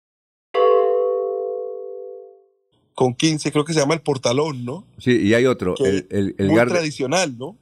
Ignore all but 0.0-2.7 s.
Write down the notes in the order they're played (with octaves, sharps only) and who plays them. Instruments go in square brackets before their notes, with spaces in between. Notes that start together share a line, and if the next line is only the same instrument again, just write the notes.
[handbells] G4 A4 B4 F5 C6 C#6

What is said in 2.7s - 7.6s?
con 15, creo que se llama el Portalón, ¿no? Sí, y hay otro, Que el, el, el muy Garden, tradicional, ¿no?